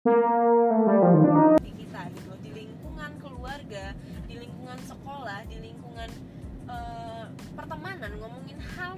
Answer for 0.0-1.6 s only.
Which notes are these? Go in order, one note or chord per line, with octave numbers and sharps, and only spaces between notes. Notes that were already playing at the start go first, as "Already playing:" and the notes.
A#3
A3
G3
F3
D#3
D4
D#4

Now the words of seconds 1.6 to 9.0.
di kita gitu. Di lingkungan keluarga di lingkungan sekolah di lingkungan uh, pertemanan ngomongin hal